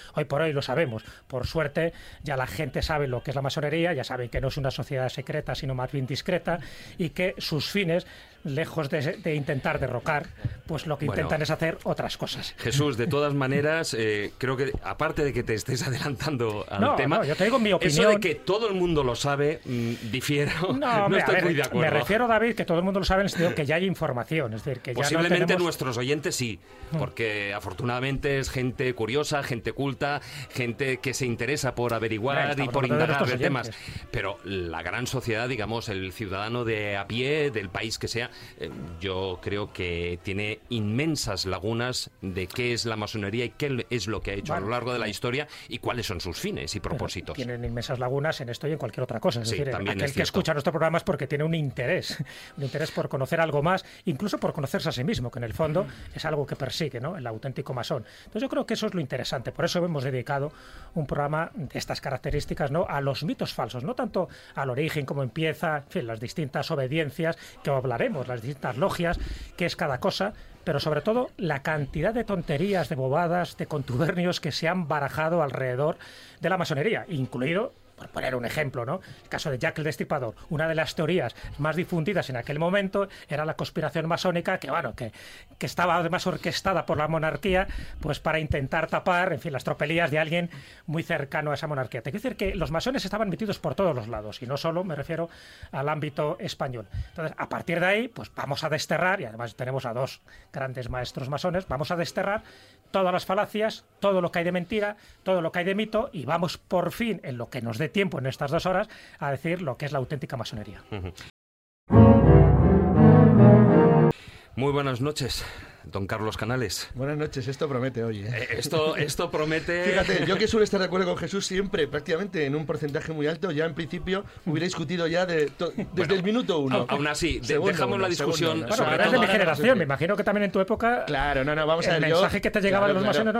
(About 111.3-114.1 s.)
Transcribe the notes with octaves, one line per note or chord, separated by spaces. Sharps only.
E2 A2 A#3 C#4
C2 G2 D3 E3 G3
E2 D3 F3 G3
G#1 D#3 A3 B3
F2 B2 E3 G#3 A3
D#3 F3 G#3 A#3